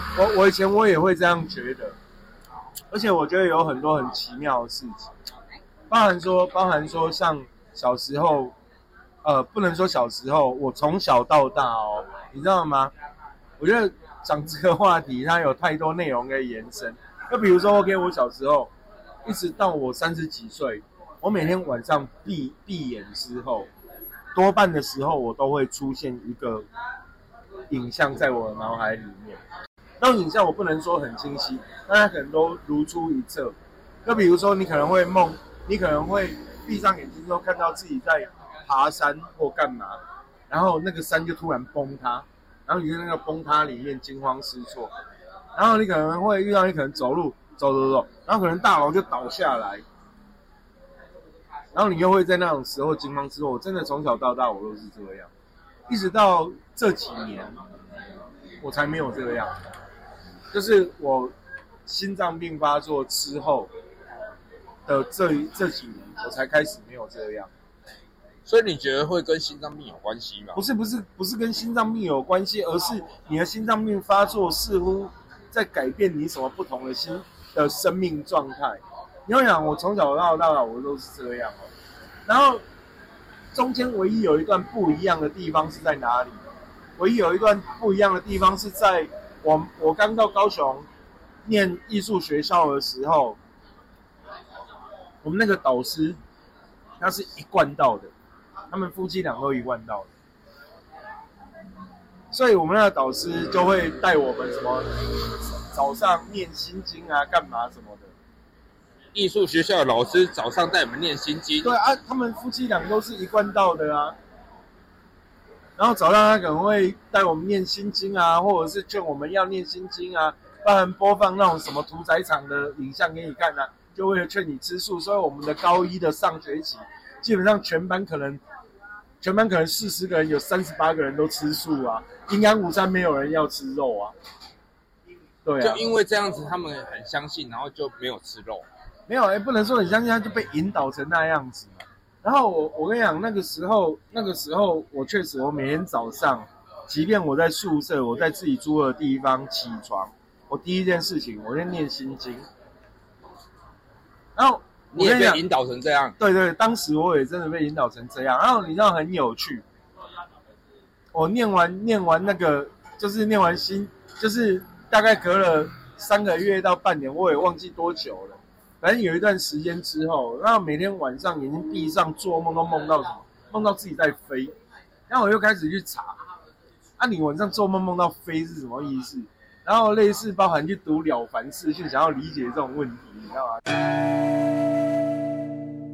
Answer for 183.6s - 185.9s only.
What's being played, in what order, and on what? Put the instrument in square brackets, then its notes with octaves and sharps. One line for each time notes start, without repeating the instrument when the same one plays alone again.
[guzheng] A#2 D3 G#5 [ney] E5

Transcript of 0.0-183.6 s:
我我以前我也会这样觉得，而且我觉得有很多很奇妙的事情，包含说包含说像小时候，呃，不能说小时候，我从小到大哦，你知道吗？我觉得讲这个话题，它有太多内容可以延伸。就比如说，OK，我小时候 一直到我三十几岁。我每天晚上闭闭眼之后，多半的时候我都会出现一个影像在我的脑海里面。那种影像我不能说很清晰，但它可能都如出一辙。就比如说，你可能会梦，你可能会闭上眼睛之后看到自己在爬山或干嘛，然后那个山就突然崩塌，然后你在那个崩塌里面惊慌失措。然后你可能会遇到你可能走路走走走，然后可能大楼就倒下来。然后你又会在那种时候惊慌失措。我真的从小到大我都是这样，一直到这几年，我才没有这样。就是我心脏病发作之后的这这几年，我才开始没有这样。所以你觉得会跟心脏病有关系吗？不是，不是，不是跟心脏病有关系，而是你的心脏病发作似乎在改变你什么不同的心的生命状态。你要想，我从小到大，我都是这样哦。然后中间唯一有一段不一样的地方是在哪里？唯一有一段不一样的地方是在我我刚到高雄念艺术学校的时候，我们那个导师他是一贯道的，他们夫妻俩都一贯道的，所以我们那个导师就会带我们什么早上念心经啊，干嘛什么的。艺术学校的老师早上带我们念心经。对啊，他们夫妻俩都是一贯道的啊。然后早上他可能会带我们念心经啊，或者是劝我们要念心经啊，不然播放那种什么屠宰场的影像给你看啊，就为了劝你吃素。所以我们的高一的上学期，基本上全班可能全班可能四十个人有三十八个人都吃素啊，营养午餐没有人要吃肉啊。对啊，就因为这样子，他们很相信，然后就没有吃肉。没有，哎，不能说很相信，他就被引导成那样子嘛。然后我，我跟你讲，那个时候，那个时候，我确实，我每天早上，即便我在宿舍，我在自己租的地方起床，我第一件事情，我在念心经。然后你也被引导成这样？对对，当时我也真的被引导成这样。然后你知道很有趣，我念完念完那个，就是念完心，就是大概隔了三个月到半年，我也忘记多久了。反正有一段时间之后，然后每天晚上眼睛闭上做梦都梦到什么？梦到自己在飞。然后我又开始去查，啊，你晚上做梦梦到飞是什么意思？然后类似包含去读《了凡四训》，想要理解这种问题，你知道吗？